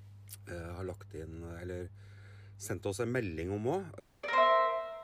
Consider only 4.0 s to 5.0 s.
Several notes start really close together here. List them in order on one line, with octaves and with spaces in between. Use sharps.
D5 A#4 C5 E5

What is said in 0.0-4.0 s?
har lagt inn Eller sendt oss en melding om òg.